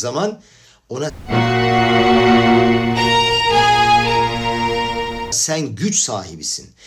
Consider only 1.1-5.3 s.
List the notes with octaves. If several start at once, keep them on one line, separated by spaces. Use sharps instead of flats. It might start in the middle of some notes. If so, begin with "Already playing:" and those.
A#2 F#4 F#5
A#4 A#5
A#2 G#4 G#5
A#4 A#5